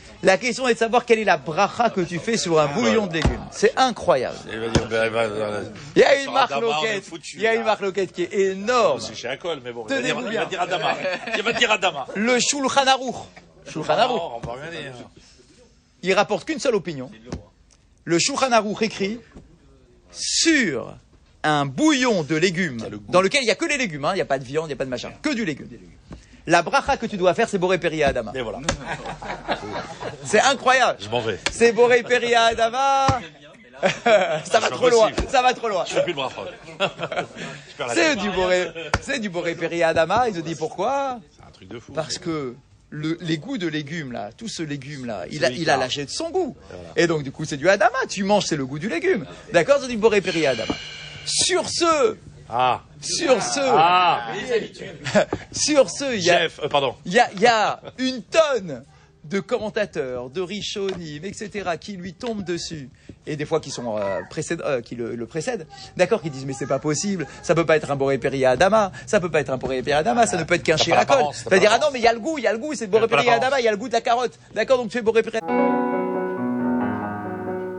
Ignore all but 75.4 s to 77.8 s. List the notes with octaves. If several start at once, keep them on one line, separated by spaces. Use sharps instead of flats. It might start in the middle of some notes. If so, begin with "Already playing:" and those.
Already playing: E3
F#3 B3
C#4
F#3 B3
F#3
F#3
B2
E2
G#2
G#2
F#3
F#3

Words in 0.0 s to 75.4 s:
La question est de savoir quelle est la bracha que tu fais sur un bouillon de légumes. C'est incroyable. Il va dire, ben, ben, ben, Il y a une marque loquette. Il y a une marque loquette qui est énorme. C'est chez Acol, mais bon. Il va, dire, il va dire Adama. Il va dire Adama. Le Shulchan Aruch. Shulchan Aruch. Non, on va rien dire. il rapporte qu'une seule opinion. Le Shulchan Aruch écrit sur un bouillon de légumes le dans lequel il n'y a que les légumes, hein, il n'y a pas de viande, il n'y a pas de machin, que du légume. La bracha que tu dois faire, c'est Boré Peria Adama. Et voilà. C'est incroyable. Je m'en vais. C'est Boré Peria Adama. ça va trop loin. Ça va trop loin. Je fais plus bras C'est du Boré, c'est du Boré Adama. Il se dit pourquoi? C'est un truc de fou. Parce que le, les goûts de légumes là, tout ce légume là, il a, il a lâché de son goût. Et donc du coup c'est du Adama. Tu manges, c'est le goût du légume. D'accord, c'est du Boré Peria Adama. Sur ce, Ah. sur ce, Ah. sur ce, il y a, Chef, euh, pardon. il y a, il y a une tonne de commentateurs, de Rishonim, etc., qui lui tombent dessus, et des fois qui sont euh, euh, qui le, le précèdent, d'accord, qui disent mais c'est pas possible, ça peut pas être un Boré Peria Adama, ça peut pas être un Boré Peria Adama, ça ne peut être qu'un pas C'est-à-dire ah non mais il y a le goût, il y a le goût, c'est Boré l'apparence. Adama, il y a le goût de la carotte, d'accord, donc tu fais Boré Peria